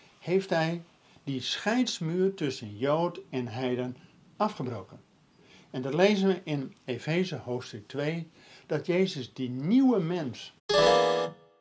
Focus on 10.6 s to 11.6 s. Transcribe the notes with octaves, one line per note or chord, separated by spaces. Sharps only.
E3 A#3 B3 D4 G#4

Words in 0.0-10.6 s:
heeft hij die scheidsmuur tussen Jood en Heiden afgebroken. En dat lezen we in Efeze hoofdstuk 2, dat Jezus die nieuwe mens